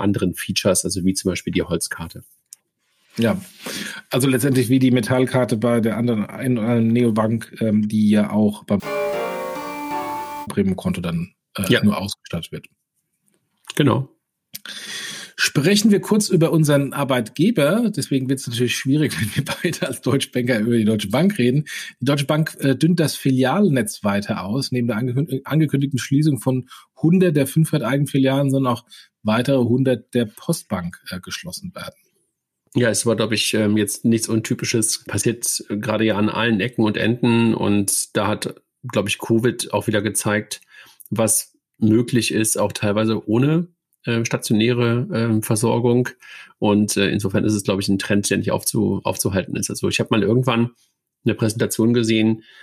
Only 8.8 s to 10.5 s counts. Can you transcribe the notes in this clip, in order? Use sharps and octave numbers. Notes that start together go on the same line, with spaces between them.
G#3 C#4 G#4 D5
F#3 A#3 C4
D4
A2 G3 F#4
D4